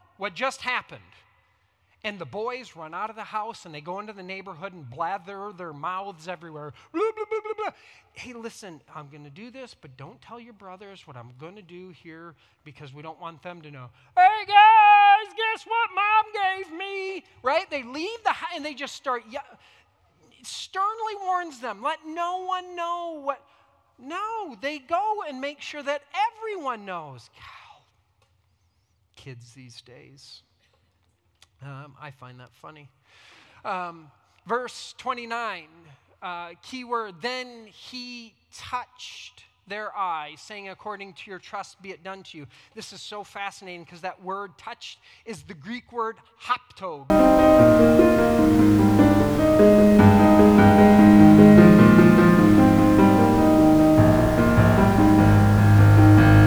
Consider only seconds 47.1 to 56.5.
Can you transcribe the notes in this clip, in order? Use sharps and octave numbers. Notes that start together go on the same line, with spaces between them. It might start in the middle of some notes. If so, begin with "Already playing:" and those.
Already playing: G3 D#4
C4
D#4
A#2
A#3
F4
A#3
G#2
G#2
G3
D4
D3
D#4
G#3
G#3
G2
D#4
G#3
G2
G#3
G#2
D#3
G#3
F3
A#2
F3
F3
G#2
C4
G#2
G3
A#3
D#4
D#3
D#4
A#1
A#2
A#2
A#1
G3
G#2
G#1
G#1
G#1
G#1
D#3
G#1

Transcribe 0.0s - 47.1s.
what just happened. And the boys run out of the house and they go into the neighborhood and blather their mouths everywhere. Blah, blah, blah, blah, blah. Hey, listen, I'm going to do this, but don't tell your brothers what I'm going to do here because we don't want them to know. Hey, guys, guess what mom gave me? Right? They leave the house and they just start, yeah, sternly warns them, let no one know what. No, they go and make sure that everyone knows. Cow, kids these days. Um, I find that funny. Um, verse 29, uh, keyword, then he touched their eyes, saying, According to your trust be it done to you. This is so fascinating because that word touched is the Greek word hapto.